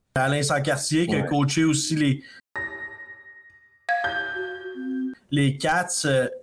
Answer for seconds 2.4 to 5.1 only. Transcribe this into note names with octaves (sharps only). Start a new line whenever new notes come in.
A#6
F5 G#6
G6
F#4
C4